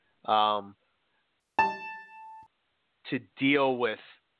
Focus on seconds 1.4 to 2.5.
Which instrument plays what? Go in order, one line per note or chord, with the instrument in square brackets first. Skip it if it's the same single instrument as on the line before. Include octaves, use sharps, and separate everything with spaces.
[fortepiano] A5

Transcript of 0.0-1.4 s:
um,